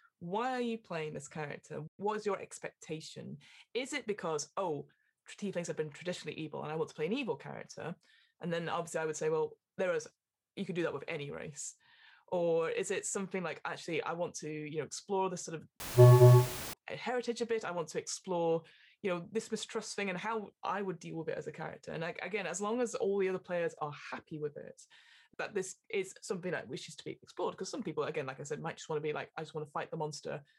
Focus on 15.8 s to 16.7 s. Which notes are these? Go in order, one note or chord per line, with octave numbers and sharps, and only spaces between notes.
B2
B2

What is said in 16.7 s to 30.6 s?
heritage a bit. I want to explore you know this mistrust thing and how I would deal with it as a character. And like, again, as long as all the other players are happy with it, that this is something that wishes to be explored. Because some people, again, like I said, might just want to be like, I just want to fight the monster